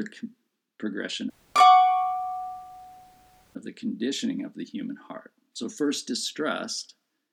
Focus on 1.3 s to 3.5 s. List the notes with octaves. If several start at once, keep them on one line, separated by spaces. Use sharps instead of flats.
F#5 C#6 D6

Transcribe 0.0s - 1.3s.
co- progression